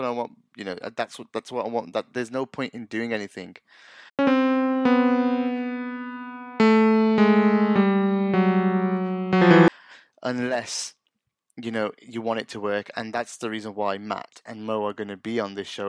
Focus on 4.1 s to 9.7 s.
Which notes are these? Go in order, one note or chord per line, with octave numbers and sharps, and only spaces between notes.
C#4
C4
B3
A3
G#3
G3
F#3
F#3
F3
E3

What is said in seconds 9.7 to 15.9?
unless you know, you want it to work. And that's the reason why Matt and Mo are going to be on this show